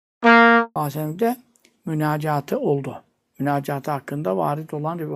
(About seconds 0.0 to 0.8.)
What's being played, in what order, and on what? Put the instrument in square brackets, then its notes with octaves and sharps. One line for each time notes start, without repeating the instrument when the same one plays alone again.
[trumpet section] A#3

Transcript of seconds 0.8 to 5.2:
aleyhi ve sellem'de münacatı oldu. Münacatı hakkında varit olan